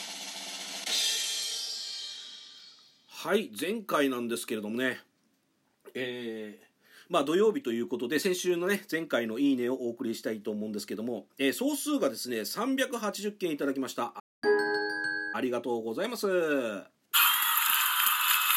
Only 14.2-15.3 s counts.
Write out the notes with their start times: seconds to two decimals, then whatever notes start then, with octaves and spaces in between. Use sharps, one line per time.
14.43 D#4 G#4 B4 G#6
14.59 G6
14.74 G6
14.90 G#6
15.04 G6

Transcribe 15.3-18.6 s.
ありがとうございます。